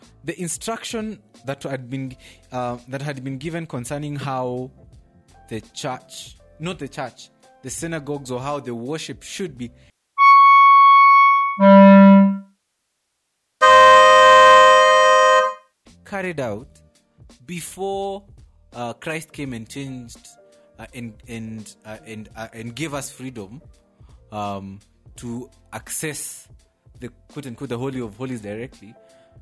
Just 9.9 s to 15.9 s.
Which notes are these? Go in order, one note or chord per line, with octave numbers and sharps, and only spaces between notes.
C#6
G3
C5 D#5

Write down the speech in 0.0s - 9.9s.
the instruction that had been uh, that had been given concerning how the church, not the church, the synagogues or how the worship should be